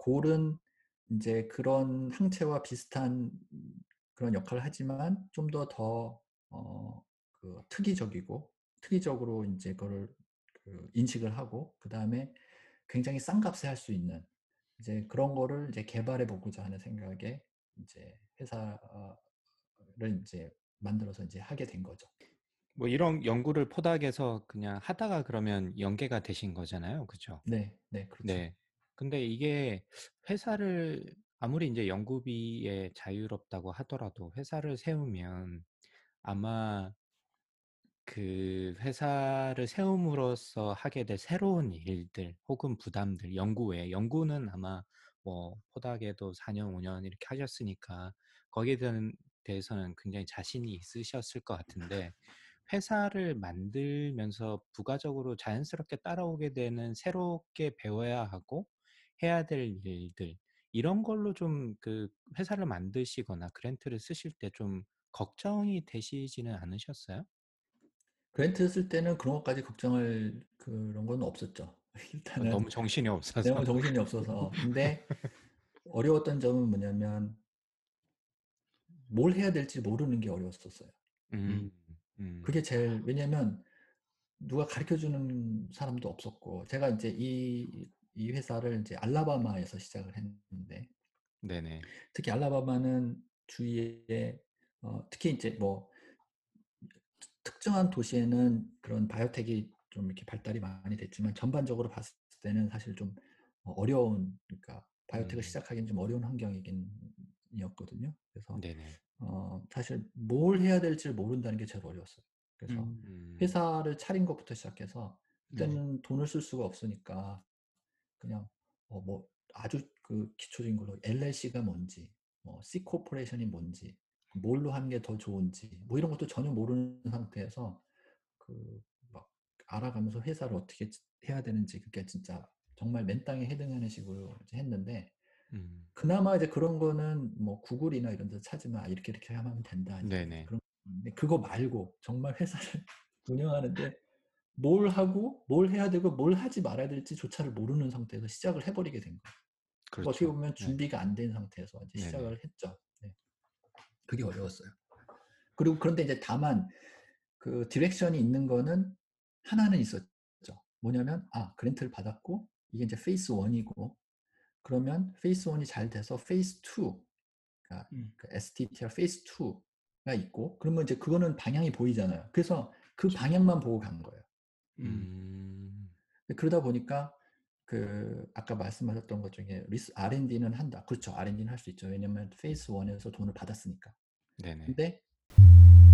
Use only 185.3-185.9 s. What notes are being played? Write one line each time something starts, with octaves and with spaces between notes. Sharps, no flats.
G2
F2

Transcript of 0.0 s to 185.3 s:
골은 이제 그런 항체와 비슷한 그런 역할을 하지만 좀더더 어, 그 특이적이고 특이적으로 이제 그걸 그 인식을 하고 그 다음에 굉장히 싼 값에 할수 있는 이제 그런 거를 이제 개발해 보고자 하는 생각에 이제 회사를 이제 만들어서 이제 하게 된 거죠. 뭐 이런 연구를 포닥에서 그냥 하다가 그러면 연계가 되신 거잖아요. 그죠? 네, 네, 그렇죠. 네. 근데 이게 회사를 아무리 이제 연구비에 자유롭다고 하더라도 회사를 세우면 아마 그 회사를 세움으로써 하게 될 새로운 일들 혹은 부담들, 연구 외에 연구는 아마 뭐 포닥에도 4년, 5년 이렇게 하셨으니까 거기에 대한 대해서는 굉장히 자신이 있으셨을 것 같은데 회사를 만들면서 부가적으로 자연스럽게 따라오게 되는 새롭게 배워야 하고 해야 될 일들 이런 걸로 좀그 회사를 만드시거나 그랜트를 쓰실 때좀 걱정이 되시지는 않으셨어요? 그랜트 쓸 때는 그런 것까지 걱정할 그런 건 없었죠. 일단은 너무 정신이 없어서. 너무 정신이 없어서. 근데 어려웠던 점은 뭐냐면 뭘 해야 될지 모르는 게 어려웠었어요. 음, 음. 그게 제일 왜냐면 누가 가르쳐 주는 사람도 없었고 제가 이제 이, 이 회사를 이제 알라바마에서 시작을 했는데 네네. 특히 알라바마는 주위에 어, 특히 이제 뭐 특정한 도시에는 그런 바이오텍이 좀 이렇게 발달이 많이 됐지만 전반적으로 봤을 때는 사실 좀 어려운 그러니까 바이오텍을 음. 시작하기는 좀 어려운 환경이긴 이었거든요. 그래서 네네. 어, 사실 뭘 해야 될지 모른다는 게 제일 어려웠어요. 그래서 음. 음. 회사를 차린 것부터 시작해서 네. 그때는 돈을 쓸 수가 없으니까 그냥 어, 뭐 아주 그 기초적인 걸로 LLC가 뭔지, 뭐 C 코퍼레이션이 뭔지, 뭘로 하는 게더 좋은지, 뭐 이런 것도 전혀 모르는 상태에서 그막 알아가면서 회사를 어떻게 해야 되는지 그게 진짜 정말 맨땅에 헤딩하는 식으로 이제 했는데 음. 그나마 이제 그런 거는 뭐 구글이나 이런 데서 찾으면 아, 이렇게 이렇게 하면 된다. 네네. 그런 근데 그거 말고 정말 회사를 운영하는데 뭘 하고 뭘 해야 되고 뭘 하지 말아야 될지 조차를 모르는 상태에서 시작을 해버리게 된 거예요. 그렇죠. 어떻게 보면 네. 준비가 안된 상태에서 이제 네네. 시작을 했죠. 네. 그게 어려웠어요. 그리고 그런데 이제 다만 그 디렉션이 있는 거는 하나는 있었죠. 뭐냐면 아 그랜트를 받았고 이게 이제 페이스 1이고 그러면 페이스 1이 잘 돼서 페이스 2 그러니까 음. 그 STTR 페이스 2가 있고 그러면 이제 그거는 방향이 보이잖아요. 그래서 그 방향만 보고 간 거예요. 음. 음. 그러다 보니까 그 아까 말씀하셨던 것 중에 리스 R&D는 한다. 그렇죠. R&D는 할수 있죠. 왜냐면 페이스 1에서 돈을 받았으니까. 네네. 근데